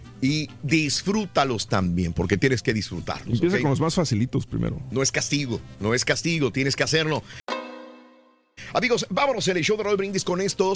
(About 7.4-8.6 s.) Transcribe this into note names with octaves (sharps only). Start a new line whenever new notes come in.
B3 D#4 C5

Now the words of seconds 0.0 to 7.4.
y disfrútalos también, porque tienes que disfrutarlos. Empieza con los más facilitos primero. No es castigo, no es castigo, tienes que hacerlo.